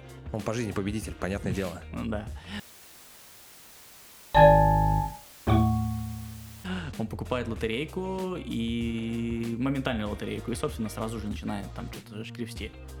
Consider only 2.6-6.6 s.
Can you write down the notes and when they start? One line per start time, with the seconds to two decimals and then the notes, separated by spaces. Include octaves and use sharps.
4.35 G#1 D5 G#5 A5
5.47 D#2 A2 A3 F#5 C#6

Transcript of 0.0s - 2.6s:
Он по жизни победитель, понятное дело. Да.